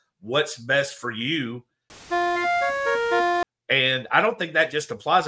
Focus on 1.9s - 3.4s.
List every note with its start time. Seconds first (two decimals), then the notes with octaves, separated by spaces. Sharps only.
2.11 F4
2.36 F5
2.61 C#5
2.86 A#4
3.11 F4